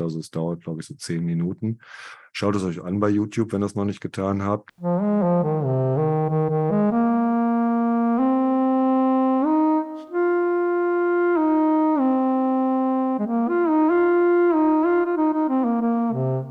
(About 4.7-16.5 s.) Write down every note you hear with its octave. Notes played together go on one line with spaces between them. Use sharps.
F3
G#3
F3
D#3
C3
D#3
D#3
D#3
G#3
A#3
C4
D#4
F4
D#4
C4
G#3
A#3
F4
D#4
F4
D#4
F4
F4
D#4
D#4
C4
A#3
A#3
C3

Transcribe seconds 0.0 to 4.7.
Also es dauert, glaube ich, so zehn Minuten. Schaut es euch an bei YouTube, wenn ihr es noch nicht getan habt.